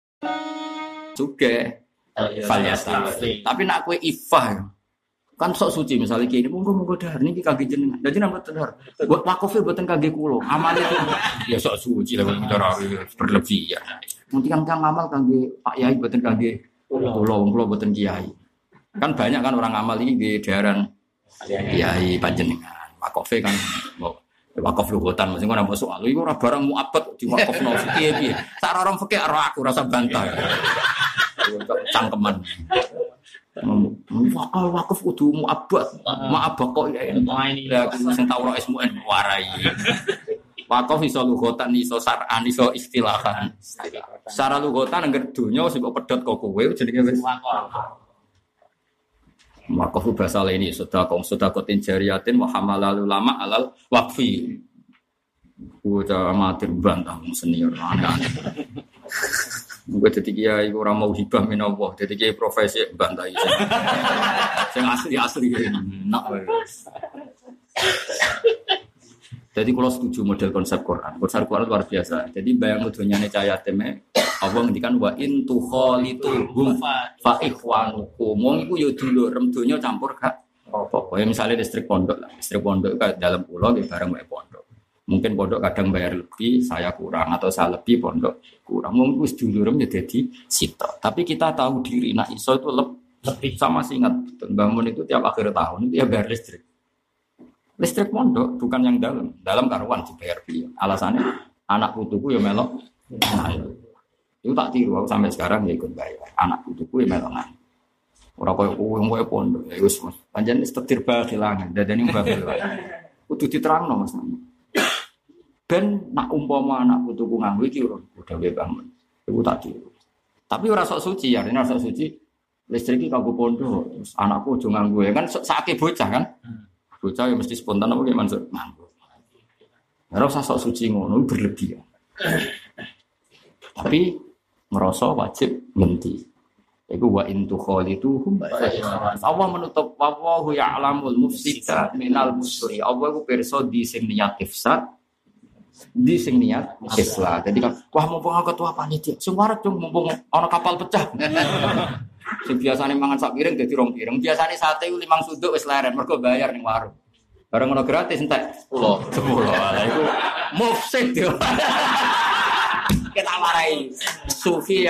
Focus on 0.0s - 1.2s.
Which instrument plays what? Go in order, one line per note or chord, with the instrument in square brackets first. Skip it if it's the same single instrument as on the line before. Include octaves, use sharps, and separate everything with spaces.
[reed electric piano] D4 F#5 [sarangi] D#4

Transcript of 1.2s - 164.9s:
suge, falyasta. Tapi nak kue ifah kan sok suci misalnya gini monggo monggo dahar niki kaki jenengan. Jadi nama dahar buat wakofnya buatan kaki kulo amal itu ya sok suci lah cara berlebihan. Nanti kan kang amal kaki pak yai buatan kaki kulo kulo buatan kiai. Kan banyak kan orang amal ini di daerah kiai panjenengan wakofnya kan. Wakaf luhutan mesti ngono masuk alu iku ora barang muabat di wakaf no piye piye sak orang fikih ora aku rasa bantah. Cangkeman. Wakaf wakaf kudu muabat muabak kok ya ini. ya aku sing tau ora ismu warai. Wakaf iso luhutan iso saran iso istilahan. Secara luhutan angger donya sing kok pedhot kok kowe jenenge wis. Wakaf bahasa ini sudah kong sudah kotin jariatin Muhammad lalu lama alal wakfi. Gue amatir bantah senior aneh-aneh. Gue jadi kiai gue mau hibah minallah, jadi kiai profesi bantah itu. Yang asli asli nak. Jadi kalau setuju model konsep Quran, konsep Quran luar biasa. Jadi bayang dunyane cahaya teme, Allah ngendikan wa in tukhalituhum fa ikhwanukum. Wong iku yo dulurem donya campur gak apa-apa. Ya misalnya listrik pondok lah, listrik pondok kan dalam pulau di bareng wae pondok. Mungkin pondok kadang bayar lebih, saya kurang atau saya lebih pondok kurang. Mungkin wis dulurem ya jadi sitok. Tapi kita tahu diri, nah iso itu lebih Lebih. sama sih ingat bangun itu tiap akhir tahun itu ya bayar listrik. Listrik pondok bukan yang dalam, dalam karuan dibayar beliau. Alasannya anak putuku ya melok. Nah, itu tak tiru aku sampai sekarang ya ikut bayar. Anak putuku ya melok nang. Orang kaya yang kaya pondok ya wis Mas. Panjen wis tetir bagilangan, dadane babil. Kudu diterangno Mas. Ben nak umpama anak putuku nganggo iki ora udah bangun. Iku tak tiru. Tapi ora sok suci ya, ora sok suci. Listrik kanggo pondok, anakku aja nganggo ya kan sakit bocah kan. Bocah ya mesti spontan apa gimana Mansur? Nganggo. Ora usah sok suci ngono berlebihan. Tapi merasa wajib ngenti. Iku wa intu khalituhum Allah menutup wallahu ya'lamul mufsida minal musri. Allah iku pirsa di sing niat ifsad di sing niat islah. Jadi kan wah mumpung aku ketua panitia, warek dong mumpung ana kapal pecah. Sing biasane mangan sak piring dadi rong piring. Biasane sate ku limang suduk wis leren mergo bayar ning warung. Bareng ono gratis entek 10. 10. Lah iku mufsid yo. Kita warai sufi